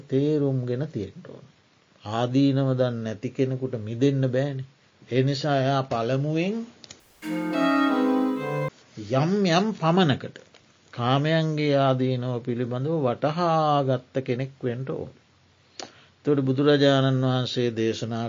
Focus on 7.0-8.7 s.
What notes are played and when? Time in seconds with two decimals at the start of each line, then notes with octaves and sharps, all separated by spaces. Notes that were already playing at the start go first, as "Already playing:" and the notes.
7.23 F3 A3 D#4
7.52 C#4 D#5 E5
7.89 G#3 C4 B4
8.36 D3 B4 C5